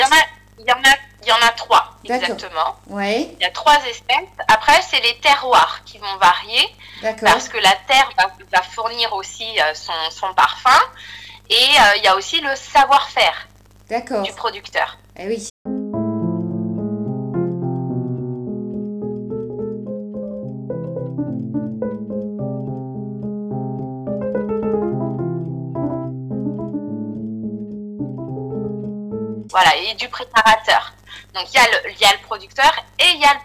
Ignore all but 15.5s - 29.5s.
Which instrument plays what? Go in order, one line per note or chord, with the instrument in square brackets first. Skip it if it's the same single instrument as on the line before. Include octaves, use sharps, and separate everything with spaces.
[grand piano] G#3 C4
A2 E4
F3
A2
G#3
C3
F3 F4
C3 F4
B2
B2
G#3
G#3
B2 G#4
B2 A4
G#4
G#3 A4
G#3 C5
G#3 C5
D5
C5
C3
E3 B4
C5
C3 B4
D4
A2 C4
A2 D4
G#3 B4
G#3 C5
C3 D5
C3
G#3
G#3
C3
C3
G#3 D5
C5
G#3 B4
A4
G#3 A4
G#4
F4
C3
E4
E3 F4
C3
C3 E4
D4
E4
C3
G#3 C4
D4
G#3 E4
D4
A2
A2
G#3
G#3
C3 D4
E4
C3
G#4
G#3 A4
G#4
G#3
A2 A4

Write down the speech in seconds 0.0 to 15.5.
Il y en a, il y en a, il y en a trois exactement. Ouais. Il y a trois espèces. Après, c'est les terroirs qui vont varier. Parce que la terre va, fournir aussi euh, son, son, parfum. Et euh, il y a aussi le savoir-faire du producteur. Eh oui.